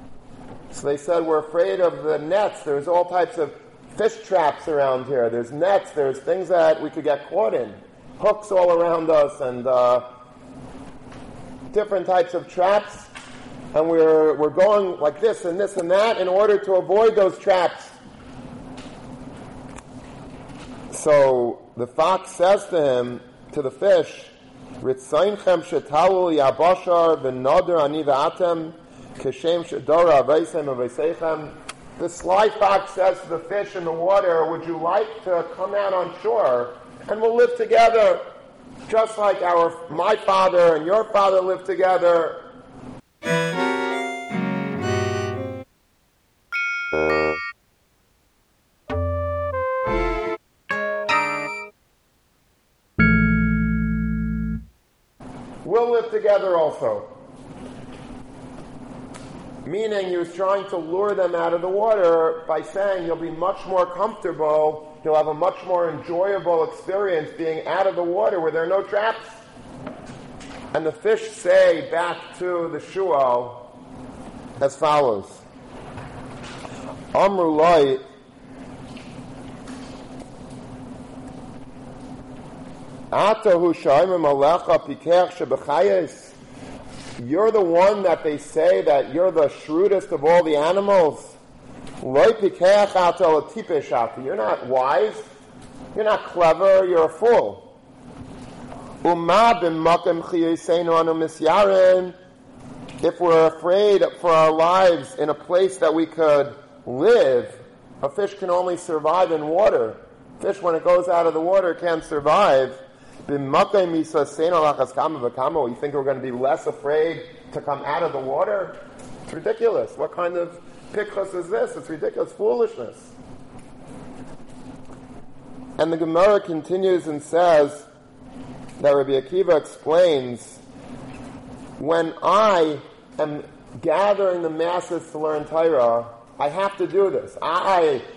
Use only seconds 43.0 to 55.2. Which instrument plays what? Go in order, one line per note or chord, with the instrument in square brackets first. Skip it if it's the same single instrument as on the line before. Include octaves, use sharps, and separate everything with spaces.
[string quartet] E3 E4 B4 D5 G#6
C4 F#4 G4 A#4 C#5 A5
F5
C#3 F#3 G#3 A#3
G2 A#2 F#4 G4 D#5 F#6
C4
[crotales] F6 C#7 D#7
[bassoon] D#2
[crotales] D6 A#6
[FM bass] F2 [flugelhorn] D5
[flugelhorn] C5
[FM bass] E1 [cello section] E4 F4 A4
[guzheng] G#3 A#4 [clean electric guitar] C#5
[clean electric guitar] D3 D4 D#4 [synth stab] A#5 D#6 E6 [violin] D7
[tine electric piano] A#1 E3 A3 F6 G#6 C#7